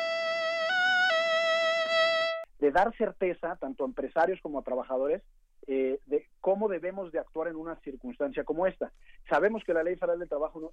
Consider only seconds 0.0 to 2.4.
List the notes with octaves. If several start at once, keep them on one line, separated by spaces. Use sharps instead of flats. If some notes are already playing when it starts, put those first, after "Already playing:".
Already playing: E5
F#5
E5
E5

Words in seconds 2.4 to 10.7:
de dar certeza tanto a empresarios como a trabajadores eh, de cómo debemos de actuar en una circunstancia como esta. Sabemos que la Ley Federal del Trabajo